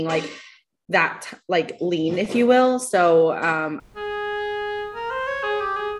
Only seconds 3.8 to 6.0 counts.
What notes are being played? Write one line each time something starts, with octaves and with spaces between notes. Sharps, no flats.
G#4
A#4
C5
C#5
G#4
G4
G#4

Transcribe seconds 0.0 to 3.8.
like that like lean, if you will. So um,